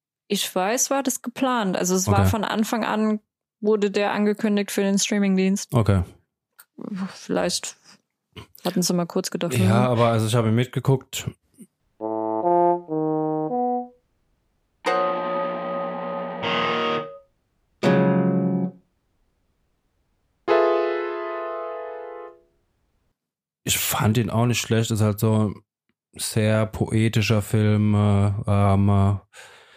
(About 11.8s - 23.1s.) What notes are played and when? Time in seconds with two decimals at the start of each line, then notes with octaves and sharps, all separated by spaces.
12.01 A2
12.43 F3
12.90 D#3
13.50 B3
14.86 B1 F3 A#4 C5 C#5 F#5 D#6
16.43 A#2 D#3
17.83 C#3 F3 F#3 G#3
20.48 F4 G#4 A4 B4 E5